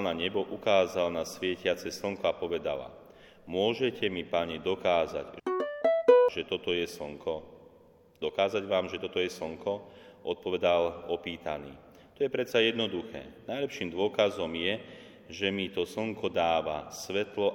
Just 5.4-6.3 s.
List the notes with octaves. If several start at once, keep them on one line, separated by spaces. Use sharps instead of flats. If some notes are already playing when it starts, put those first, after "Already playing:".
F#4
D5
E5
B4